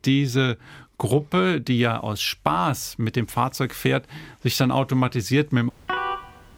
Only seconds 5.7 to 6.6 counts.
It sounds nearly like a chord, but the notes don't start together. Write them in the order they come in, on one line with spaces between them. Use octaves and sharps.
F#4 B4 G4